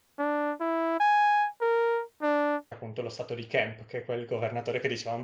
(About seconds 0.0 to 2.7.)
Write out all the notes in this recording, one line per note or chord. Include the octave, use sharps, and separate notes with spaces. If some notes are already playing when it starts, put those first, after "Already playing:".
D4
E4
G#5
A#4
D4